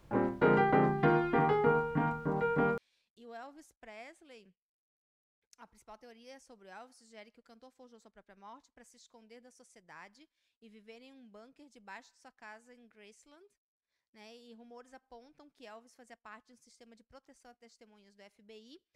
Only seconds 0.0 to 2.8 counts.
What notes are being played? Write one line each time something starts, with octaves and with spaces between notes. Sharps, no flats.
A#2 G3 C4
D3 F3 G#3 C4 A#4
G4
D3 F3 G#3 C4 G4
D#3 A#3 F4
D#3 A#3 G4
G#4
D#3 A#3 A#4
D#3 A#3
D#3 G3 A#3
A#4
D#3 G3 A#3 A#4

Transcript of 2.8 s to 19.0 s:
E o Elvis Presley, a principal teoria sobre o Elvis sugere que o cantor forjou sua própria morte para se esconder da sociedade e viver em um bunker debaixo de sua casa em Graceland. Né? E rumores apontam que Elvis fazia parte de um sistema de proteção a testemunhas do FBI,